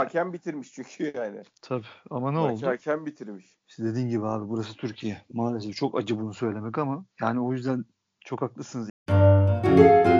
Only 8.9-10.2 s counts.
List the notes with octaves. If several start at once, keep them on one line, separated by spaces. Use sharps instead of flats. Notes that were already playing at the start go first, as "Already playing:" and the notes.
G2 D4 A#5
A#2
F2 C#3 E4 F#4
G#4 A4 E5 F5
C4 F4 F#4